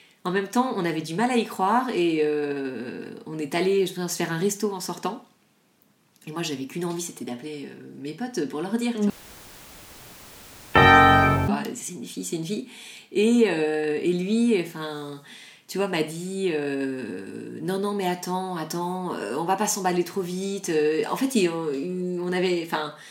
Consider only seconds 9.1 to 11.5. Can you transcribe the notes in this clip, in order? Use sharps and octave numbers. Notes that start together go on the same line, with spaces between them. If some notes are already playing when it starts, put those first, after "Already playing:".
F#1 F#2 A4 D#5 G5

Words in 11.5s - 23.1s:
vois, c'est une fille, c'est une fille. Et, et lui, enfin tu vois, m'a dit euh, non, non, mais attends, attends, euh, on va pas s'emballer trop vite. Euh, en fait, on avait, enfin,